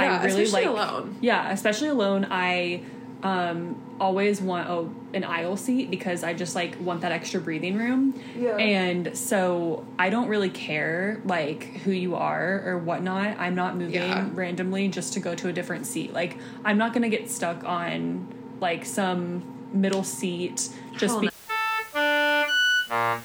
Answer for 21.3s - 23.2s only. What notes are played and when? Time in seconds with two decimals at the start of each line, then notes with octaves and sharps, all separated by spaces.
21.49 A4
21.94 D4
22.47 F#6
22.89 A#2